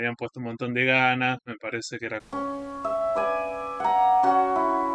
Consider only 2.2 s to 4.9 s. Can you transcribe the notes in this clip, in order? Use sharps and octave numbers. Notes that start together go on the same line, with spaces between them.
C#4
E5
B4 D5 G#5
F#5 A#5
C#4 F#4
E4